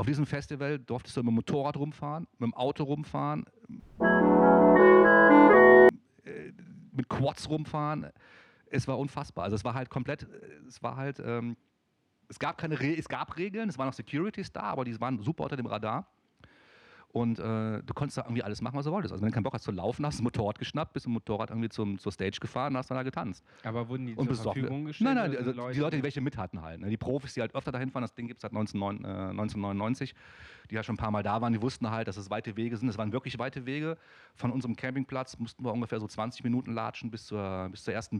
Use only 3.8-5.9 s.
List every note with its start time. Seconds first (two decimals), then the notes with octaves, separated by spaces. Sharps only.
3.99 E2 B2 F#3 A3 E4
4.18 D4
4.38 C#4
4.56 D4
4.75 A2 E3 G#3 F#4
5.02 E4
5.27 D4
5.46 G#4
5.52 E2 B2 A3 F#4